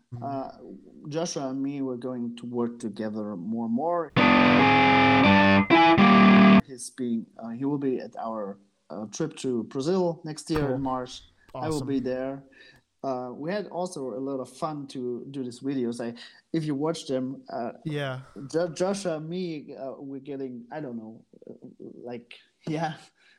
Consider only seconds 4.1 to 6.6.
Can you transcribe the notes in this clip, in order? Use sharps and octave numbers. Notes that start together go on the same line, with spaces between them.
B3 D4
C4 G#4
G2 D4
E4 G#5
G3 A#3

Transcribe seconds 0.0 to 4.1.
Uh, Joshua and me were going to work together more and more.